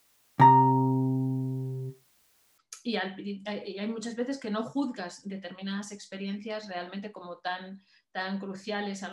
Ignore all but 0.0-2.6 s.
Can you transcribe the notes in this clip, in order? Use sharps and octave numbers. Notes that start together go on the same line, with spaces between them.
C3 A#5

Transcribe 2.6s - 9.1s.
y, hay muchas veces que no juzgas determinadas experiencias realmente como tan, tan cruciales a